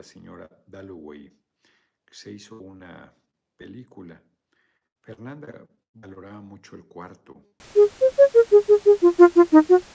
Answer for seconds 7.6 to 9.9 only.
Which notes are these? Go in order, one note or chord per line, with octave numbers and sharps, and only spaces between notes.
G#4
C5
C#5
A#4
G#4
G#4
G#4
F4
F4
F4
D#4
F#4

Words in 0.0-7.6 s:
señora Dalloway, que se hizo una película. Fernanda valoraba mucho el cuarto